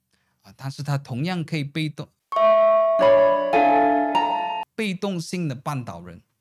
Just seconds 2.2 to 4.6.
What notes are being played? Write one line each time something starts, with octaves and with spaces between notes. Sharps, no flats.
E5 C#6
D4 C#5 B5
D4 A4 E5 F5 G#5
A5 A#5